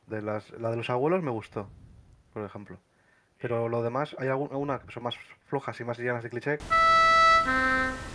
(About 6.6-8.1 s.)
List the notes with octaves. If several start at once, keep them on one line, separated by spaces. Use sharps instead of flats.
E5
C4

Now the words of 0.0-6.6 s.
De las, la de los abuelos me gustó, por ejemplo. Pero lo demás, hay algún- alguna que son más flojas y más llenas de cliché,